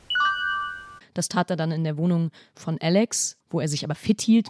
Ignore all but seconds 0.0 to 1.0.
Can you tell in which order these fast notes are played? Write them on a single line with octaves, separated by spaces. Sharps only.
F#7 F#6 D6 G6